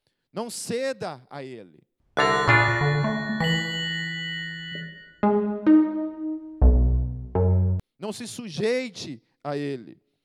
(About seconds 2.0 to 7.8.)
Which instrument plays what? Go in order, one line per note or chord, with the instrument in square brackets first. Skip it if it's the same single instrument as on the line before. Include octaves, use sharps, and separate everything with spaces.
[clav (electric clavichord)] C2 D3 A#5 [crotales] F#6 A6 A#6
[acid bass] A#2 [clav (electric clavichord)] C#3 D4 F4
[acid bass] D3
A3
[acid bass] E3 [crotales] A#6 B6 F#7
[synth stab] G#3
D#4
B1
F#2